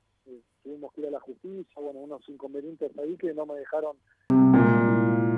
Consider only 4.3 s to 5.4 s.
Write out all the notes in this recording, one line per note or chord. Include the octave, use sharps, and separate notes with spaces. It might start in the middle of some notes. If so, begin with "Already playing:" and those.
Already playing: C3 G3
A#2 G#3
E4